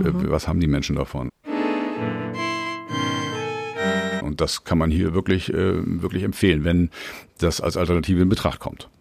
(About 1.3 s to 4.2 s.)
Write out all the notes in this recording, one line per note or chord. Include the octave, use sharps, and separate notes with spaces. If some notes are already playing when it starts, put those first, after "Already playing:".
A3 B3 D4 D#4 G#4 A4
F#2 A#2 D3 E3
E4 C6
G#2 B2 D#3 C#4 C6 G6
A4 G#5
F#2 G3 A#4 E5 G5 A#6